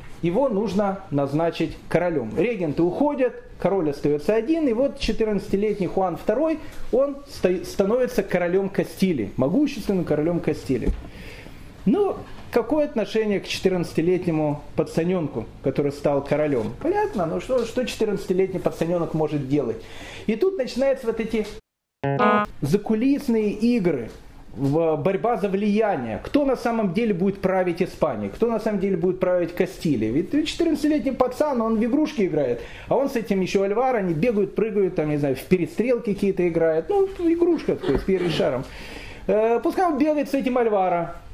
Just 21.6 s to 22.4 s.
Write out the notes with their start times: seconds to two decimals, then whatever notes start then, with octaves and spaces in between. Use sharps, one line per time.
22.04 C#3
22.19 G#3 A3 B3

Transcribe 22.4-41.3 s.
закулисные игры, борьба за влияние. Кто на самом деле будет править Испанией? Кто на самом деле будет править Кастилией? Ведь 14-летний пацан, он в игрушки играет. А он с этим еще Альвар, они бегают, прыгают, там, не знаю, в перестрелки какие-то играют. Ну, игрушка такой, с первым шаром. Э, пускай он бегает с этим Альвара.